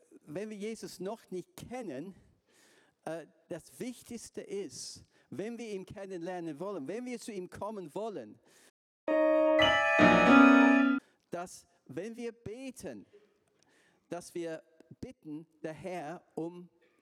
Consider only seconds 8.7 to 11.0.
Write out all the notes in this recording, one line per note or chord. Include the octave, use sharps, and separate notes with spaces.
D#4 C#5 D#5 A#5
D5 E5 G#5 B6 F#7
A#1 F#3 D#4 A#4 F#5 D#6
B3 C#4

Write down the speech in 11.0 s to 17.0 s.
dass wenn wir beten, dass wir bitten, der Herr um,